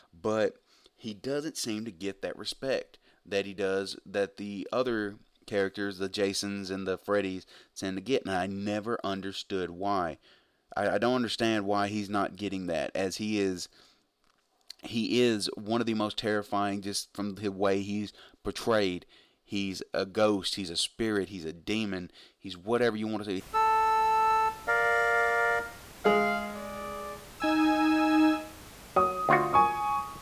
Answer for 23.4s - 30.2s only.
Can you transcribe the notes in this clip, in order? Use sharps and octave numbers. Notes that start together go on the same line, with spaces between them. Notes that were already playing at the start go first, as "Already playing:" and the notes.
A4 E6
A#4 D5 F5
G#3 G#4 F5
D5
D#4 G#5 E6
F#3 D#6
D2 F4 F#4
G#5 C#6 D#6